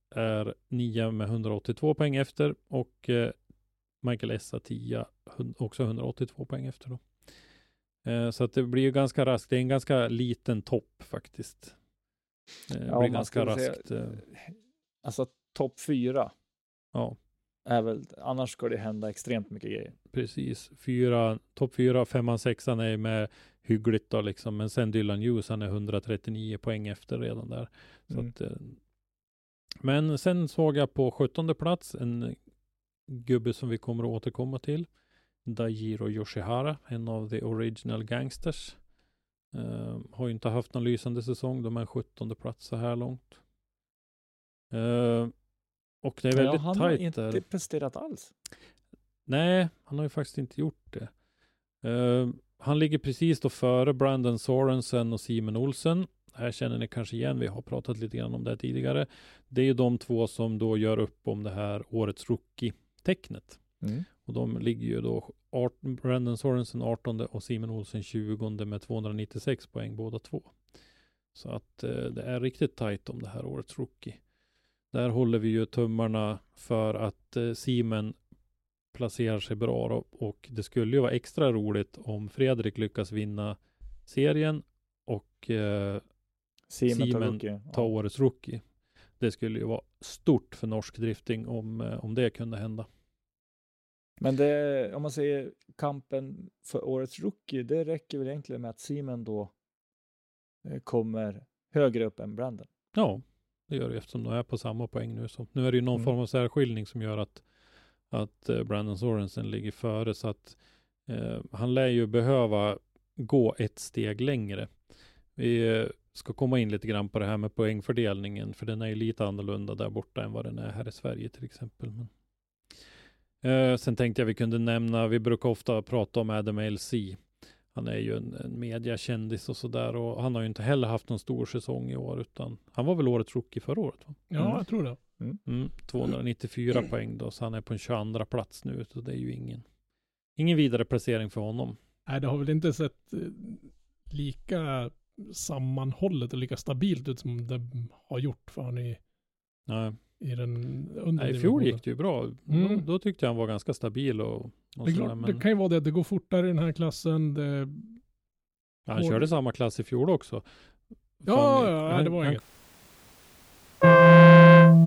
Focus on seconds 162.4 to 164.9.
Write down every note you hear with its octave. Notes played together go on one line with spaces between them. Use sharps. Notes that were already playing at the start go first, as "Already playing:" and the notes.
E3 C5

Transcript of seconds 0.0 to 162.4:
är nia med 182 poäng efter och eh, Michael Essa 10, hun- också 182 poäng efter då. Eh, så att det blir ju ganska raskt. Det är en ganska liten topp faktiskt. Eh, det Ja, blir ganska skulle säga- raskt. eh, Alltså topp fyra ja, är väl, annars ska det hända extremt mycket grejer. precis. Fyra, topp fyra, femman, sexan är med hyggligt då liksom. Men sen Dylan Hughes, han är 139 poäng efter redan där. Så Mm. att, men sen såg jag på 17 plats en gubbe som vi kommer att återkomma till. Daijiro Yoshihara, en av the original gangsters. Eh, har ju inte haft någon lysande säsong. De är en 17 plats så här långt. Eh, och det är väldigt ja, han har tajt inte där. presterat alls. Nej, han har ju faktiskt inte gjort det. Eh, han ligger precis då före Brandon Sorensen och Simon Olsen. Här känner ni kanske igen, vi har pratat lite grann om det här tidigare. Det är ju de två som då gör upp om det här årets rookie-tecknet. Mm. Och de ligger ju då art, Brandon Sorensen 18 och Simon Olsen 20 med 296 poäng båda två. Så att eh, det är riktigt tajt om det här årets rookie. Där håller vi ju tummarna för att eh, Simon placerar sig bra då, och det skulle ju vara extra roligt om Fredrik lyckas vinna serien och eh, Simon, Simon Taruki. ta årets rookie. Det skulle ju vara stort för norsk drifting om, eh, om det kunde hända. Men det, om man säger kampen för årets rookie, det räcker väl egentligen med att Simon då eh, kommer högre upp än Brandon. Ja, det gör det eftersom de är på samma poäng nu. Så nu är det ju någon Mm. form av särskiljning som gör att, att eh, Brandon Sorensen ligger före. Så att eh, han lär ju behöva gå ett steg längre. Vi ska komma in lite grann på det här med poängfördelningen, för den är ju lite annorlunda där borta än vad den är här i Sverige till exempel. Men, eh, sen tänkte jag vi kunde nämna, vi brukar ofta prata om Adam LC. Han är ju en, en mediakändis och sådär och han har ju inte heller haft någon stor säsong i år utan han var väl årets rookie förra året va? Ja, Mm. jag tror det. Mm, 294 poäng då så han är på en 22 plats nu så det är ju ingen ingen vidare placering för honom. Nej, det har väl inte sett eh, lika sammanhållet och lika stabilt ut som det har gjort för han i, Nej, i den under Nej i fjol gick det ju bra. Mm. Då, då tyckte jag han var ganska stabil och, och Det, är sådär, klart, men det kan ju vara det, det går fortare i den här klassen. Det, han körde samma klass i fjol också. Ja, Fan, ja, han, det var han inget.